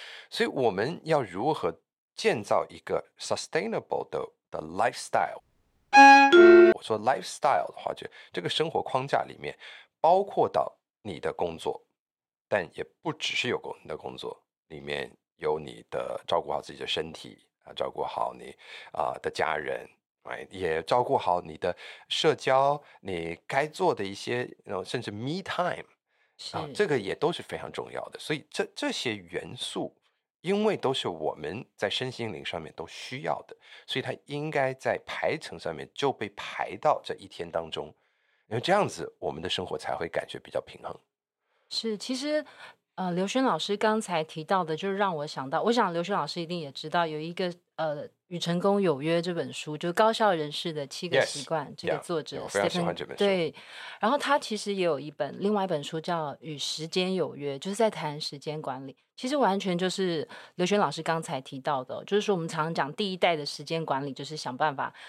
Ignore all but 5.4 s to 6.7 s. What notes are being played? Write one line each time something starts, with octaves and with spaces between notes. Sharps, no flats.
C#4 G#5
A3 F4 F#4